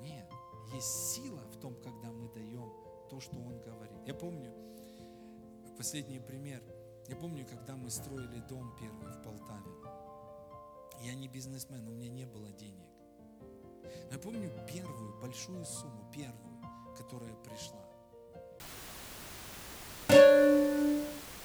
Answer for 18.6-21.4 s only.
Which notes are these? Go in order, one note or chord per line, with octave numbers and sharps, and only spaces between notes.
D4 C#5